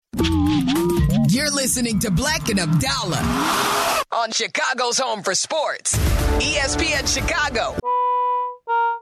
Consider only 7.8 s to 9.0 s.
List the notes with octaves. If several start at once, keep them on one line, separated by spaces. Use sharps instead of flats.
B4
A#4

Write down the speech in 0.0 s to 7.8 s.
You're listening to Black and Abdallah on Chicago's home for sports. ESPN Chicago.